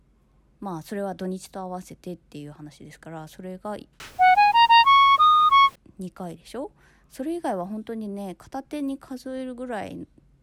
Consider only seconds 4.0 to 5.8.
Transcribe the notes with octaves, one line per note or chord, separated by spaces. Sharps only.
F#5
G#5
A#5
A#5
C#6
D#6
C#6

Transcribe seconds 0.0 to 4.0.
まあそれは土日と合わせてっていう話ですからそれが